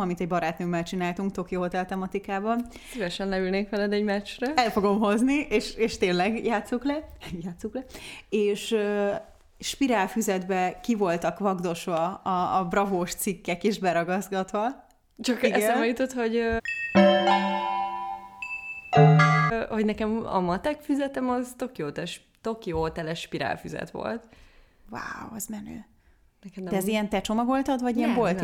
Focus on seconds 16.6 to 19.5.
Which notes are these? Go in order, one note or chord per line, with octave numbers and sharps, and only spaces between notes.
A#6 E7
G3 F4 D5 F#5 A6 G7
G5 A5 B5
E7
D#3 A4 F5 F#5
D6 D#6 F6 G#6 B6 C7